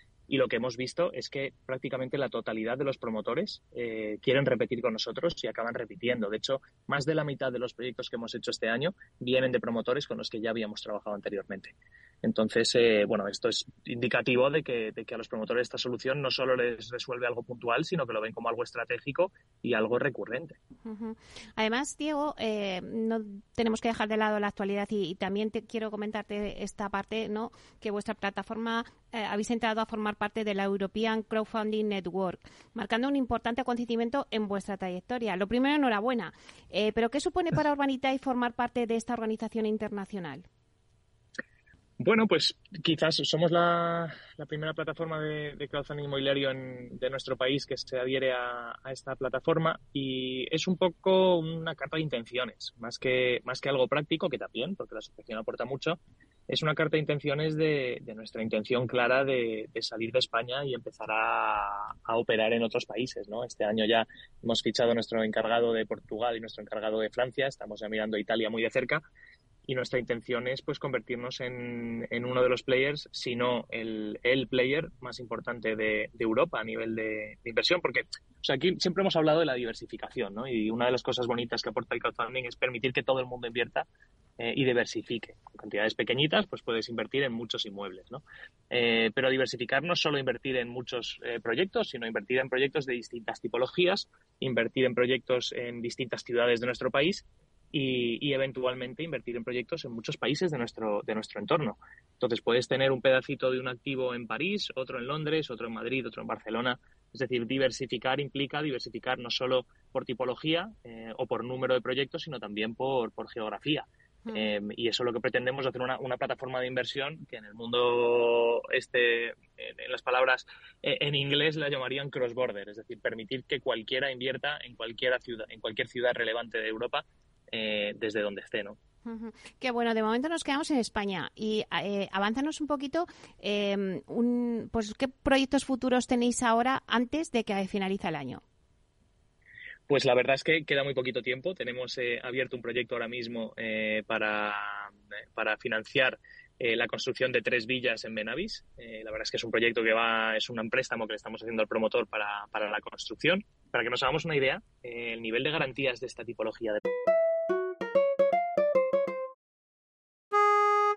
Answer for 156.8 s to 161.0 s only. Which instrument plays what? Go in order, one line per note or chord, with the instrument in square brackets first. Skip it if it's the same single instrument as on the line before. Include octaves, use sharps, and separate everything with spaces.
[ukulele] B4
E5
F#4
A#4
C#5
C#5
F5
D5
C5
C#5
C5
[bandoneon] G#4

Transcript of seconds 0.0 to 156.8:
Y lo que hemos visto es que prácticamente la totalidad de los promotores eh, quieren repetir con nosotros y acaban repitiendo. De hecho, más de la mitad de los proyectos que hemos hecho este año vienen de promotores con los que ya habíamos trabajado anteriormente. Entonces, eh, bueno, esto es indicativo de que, de que a los promotores esta solución no solo les resuelve algo puntual, sino que lo ven como algo estratégico y algo recurrente. Además, Diego, eh, no tenemos que dejar de lado la actualidad y, y también te quiero comentarte esta parte, ¿no? Que vuestra plataforma eh, habéis entrado a formar parte de la European Crowdfunding Network, marcando un importante acontecimiento en vuestra trayectoria. Lo primero, enhorabuena. Eh, pero ¿qué supone para Urbanitae formar parte de esta organización internacional? Bueno, pues quizás somos la, primera plataforma de, de crowdfunding inmobiliario en- de nuestro país que se adhiere a, a esta plataforma y es un poco una carta de intenciones, más que, más que algo práctico, que también, porque la asociación aporta mucho, es una carta de intenciones de, nuestra intención clara de, salir de España y empezar a, a operar en otros países. ¿no? Este año ya hemos fichado nuestro encargado de Portugal y nuestro encargado de Francia, estamos ya mirando Italia muy de cerca y nuestra intención es pues convertirnos en, en uno de los players, si no el, el player más importante de, de Europa a nivel de, inversión, porque o sea, aquí siempre hemos hablado de la diversificación, ¿no? Y una de las cosas bonitas que aporta el crowdfunding es permitir que todo el mundo invierta eh, y diversifique. Con cantidades pequeñitas, pues puedes invertir en muchos inmuebles, ¿no? Eh, pero diversificar no es solo invertir en muchos eh, proyectos, sino invertir en proyectos de distintas tipologías, invertir en proyectos en distintas ciudades de nuestro país y, y eventualmente invertir en proyectos en muchos países de nuestro, de nuestro entorno. Entonces puedes tener un pedacito de un activo en París, otro en Londres, otro en Madrid, otro en Barcelona. Es decir, diversificar implica diversificar no solo por tipología eh, o por número de proyectos, sino también por, por geografía. Eh, y eso es lo que pretendemos, hacer una, una plataforma de inversión que en el mundo este, en, en las palabras eh, en inglés la llamarían cross-border, es decir, permitir que cualquiera invierta en cualquier ciudad, en cualquier ciudad relevante de Europa eh, desde donde esté, ¿no? Que bueno, de momento nos quedamos en España y eh, avánzanos un poquito, eh, un, pues qué proyectos futuros tenéis ahora antes de que finalice el año. Pues la verdad es que queda muy poquito tiempo. Tenemos eh, abierto un proyecto ahora mismo eh, para, para financiar eh, la construcción de tres villas en Benavis. La verdad es que es un proyecto que va, es un préstamo que le estamos haciendo al promotor para, para la construcción. Para que nos hagamos una idea, eh, el nivel de garantías de esta tipología de